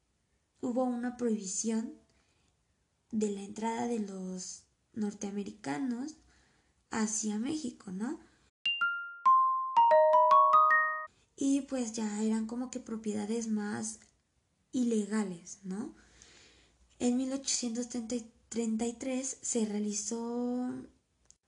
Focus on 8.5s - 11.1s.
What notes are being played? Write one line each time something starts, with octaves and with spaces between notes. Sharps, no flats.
F7
F6
C6
A#5
D#5
B5
C#6
D#6
A#6